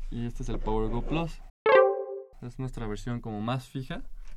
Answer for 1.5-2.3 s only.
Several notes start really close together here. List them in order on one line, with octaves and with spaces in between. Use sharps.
A4 C#5 C5 G4